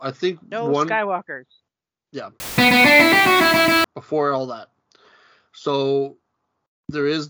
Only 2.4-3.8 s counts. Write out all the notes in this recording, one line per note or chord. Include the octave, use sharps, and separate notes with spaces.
B3
B3
D4
E4
G4
F#4
E4
E4
E4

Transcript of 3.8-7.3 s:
before all that. So there is